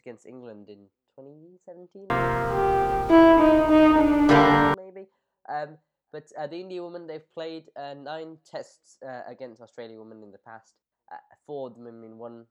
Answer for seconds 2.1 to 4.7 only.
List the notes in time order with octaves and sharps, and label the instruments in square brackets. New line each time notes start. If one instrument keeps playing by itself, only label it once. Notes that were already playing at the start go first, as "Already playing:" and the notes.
Already playing: [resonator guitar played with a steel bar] C3 F3 A#3
[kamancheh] G4
E4
D#4
D#4
D4
[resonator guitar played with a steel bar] D3 G3 A#3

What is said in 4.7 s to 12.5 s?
maybe. Um, but uh, the Indian women, they've played nine tests against Australia women in the past. four of them have been won